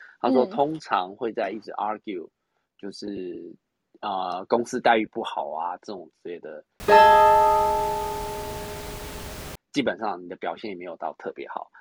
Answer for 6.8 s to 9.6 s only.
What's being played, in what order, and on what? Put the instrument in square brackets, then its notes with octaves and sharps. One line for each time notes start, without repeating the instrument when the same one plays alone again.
[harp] G#4 D#5 G#5 A5 E6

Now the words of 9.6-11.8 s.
基本上你的表现也没有到特别好。